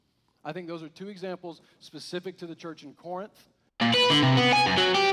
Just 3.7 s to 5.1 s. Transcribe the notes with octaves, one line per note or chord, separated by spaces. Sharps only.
A#2
B4
D3
C3
B3
G#5
F#2
F#3
G4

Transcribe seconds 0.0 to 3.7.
I think those are two examples specific to the church in Corinth